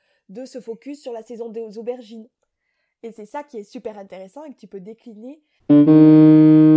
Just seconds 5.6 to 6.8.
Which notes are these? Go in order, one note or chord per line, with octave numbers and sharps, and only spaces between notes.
D3
D#3